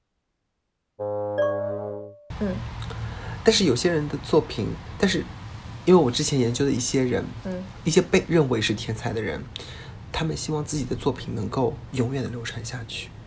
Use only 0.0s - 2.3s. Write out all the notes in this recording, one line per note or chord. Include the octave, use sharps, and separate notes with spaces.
G#2
D5 C#6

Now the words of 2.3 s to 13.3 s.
嗯但是有些人的作品，但是因为我之前研究的一些人，嗯一些被认为是天才的人，他们希望自己的作品能够永远的流传下去。